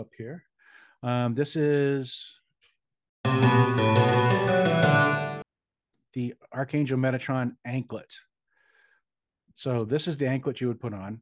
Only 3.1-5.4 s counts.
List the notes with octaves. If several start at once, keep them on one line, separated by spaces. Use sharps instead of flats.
C3
B2
A2
B2
B2
G3
F#3
E3
D3